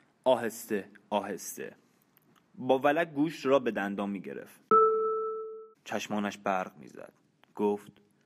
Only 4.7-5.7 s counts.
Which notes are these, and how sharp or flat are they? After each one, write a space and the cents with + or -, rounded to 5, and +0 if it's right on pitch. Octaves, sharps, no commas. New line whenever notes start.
A4 +0 E6 +0